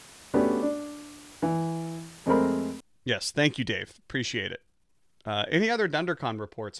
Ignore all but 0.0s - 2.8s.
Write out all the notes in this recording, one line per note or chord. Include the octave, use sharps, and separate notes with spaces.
A3 B3 C#4 D4 F#4 G4
D4
E3
F2 G#3 A3 C4 A#4 B5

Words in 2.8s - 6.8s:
Yes, thank you, Dave. Appreciate it. Uh, any other DunderCon reports?